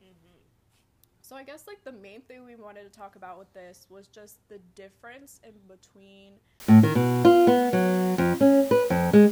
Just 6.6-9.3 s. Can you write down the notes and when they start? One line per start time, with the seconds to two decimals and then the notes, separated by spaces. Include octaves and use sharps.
6.68 A2
6.83 D#3
6.95 B2
7.25 F4
7.47 B3
7.73 F#3
8.18 F2
8.41 C#4
8.71 B4
8.90 F2
9.13 G#3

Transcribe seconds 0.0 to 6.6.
Mhm. So I guess like the main thing we wanted to talk about with this was just the difference in between